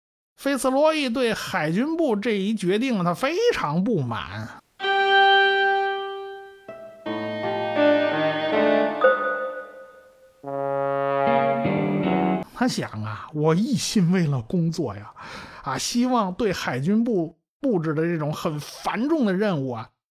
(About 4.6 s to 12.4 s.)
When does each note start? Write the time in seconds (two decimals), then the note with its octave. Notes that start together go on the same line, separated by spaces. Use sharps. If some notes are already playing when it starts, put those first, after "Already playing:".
4.80 G4 G5
6.68 E5
7.06 A2 B3 D#4
7.43 F3 G4
7.76 D4
8.12 D#3
8.52 G#3 A3 D4 D#4 F4
9.01 C5 D#6
10.44 C#3
11.27 A#3
11.65 F1 D#3 G3 D4
12.03 E2 F#3 C#4